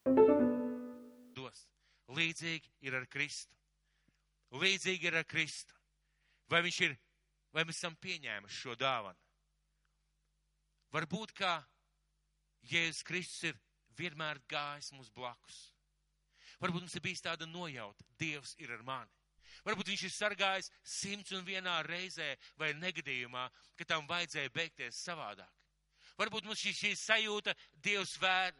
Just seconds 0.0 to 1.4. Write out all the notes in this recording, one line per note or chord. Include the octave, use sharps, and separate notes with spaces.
C4
A4
D4
B3